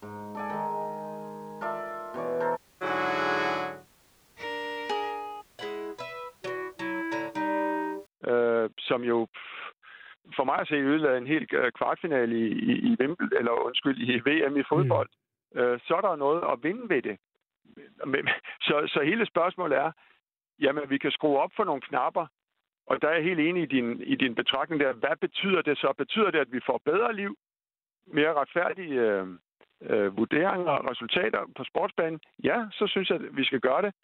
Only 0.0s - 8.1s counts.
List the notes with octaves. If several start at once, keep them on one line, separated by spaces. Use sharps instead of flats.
G#2
A4 D5 G#5
D#3 G#3
F4 A4 D5 E5
B2 E3 C#5 D5
A4 A#4 C5 A5
G#2 D3 F#3 E4 F#4 G#4
D4 A#4
G#4
G#3 E4 F#5
B4 E5
E3 F#3 F#4
F#3 E4
A2 D3 A#5
G3 D#4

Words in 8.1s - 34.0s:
øh, som jo for mig at se ødelagde en helt øh, kvartfinale i, i, i Wimbledon, eller undskyld, i VM i fodbold, mm. øh, så er der noget at vinde ved det. Så, så hele spørgsmålet er, jamen vi kan skrue op for nogle knapper, og der er jeg helt enig i din, i din betragtning der. Hvad betyder det så? Betyder det, at vi får bedre liv, mere retfærdige øh, øh, vurderinger og resultater på sportsbanen? Ja, så synes jeg, at vi skal gøre det.